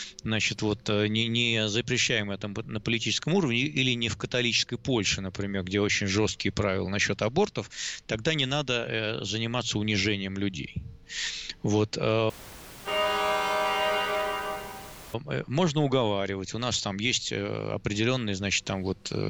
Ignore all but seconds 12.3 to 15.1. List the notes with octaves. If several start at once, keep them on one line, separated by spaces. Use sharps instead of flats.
G3 G#3 D#4 G4 B4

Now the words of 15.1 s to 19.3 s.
можно уговаривать. У нас там есть определенный, значит, там вот,